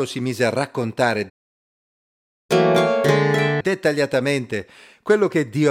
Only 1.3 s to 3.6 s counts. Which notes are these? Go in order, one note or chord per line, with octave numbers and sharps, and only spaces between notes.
E3 F#3 A3 A#3
C#5 F5 G5
D3 G#3
E5 G5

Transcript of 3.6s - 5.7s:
dettagliatamente quello che Dio